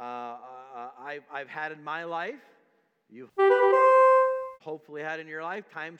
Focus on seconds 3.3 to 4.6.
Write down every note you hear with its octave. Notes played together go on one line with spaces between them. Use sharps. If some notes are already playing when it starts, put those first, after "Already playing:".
G4
B4
G4
C5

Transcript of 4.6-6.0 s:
hopefully had in your life, times